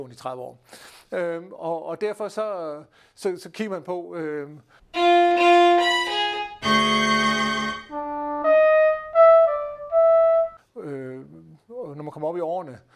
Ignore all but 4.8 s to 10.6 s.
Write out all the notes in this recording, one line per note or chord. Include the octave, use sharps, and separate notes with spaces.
F4
F4
B5
G#4
D2 G#4 C#6 G6 A#6
D4
D#5
E5
D5
E5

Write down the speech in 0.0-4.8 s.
lån i 30 år. Øh, og, og derfor så, så, så kigger man på, øhm,